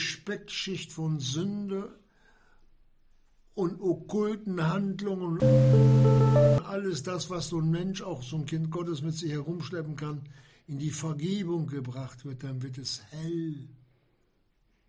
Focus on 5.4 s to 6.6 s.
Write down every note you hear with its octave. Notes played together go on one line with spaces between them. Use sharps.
C3 A3 D4 C5
A4
A4
A4
D5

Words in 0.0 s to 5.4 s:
Speckschicht von Sünde und okkulten Handlungen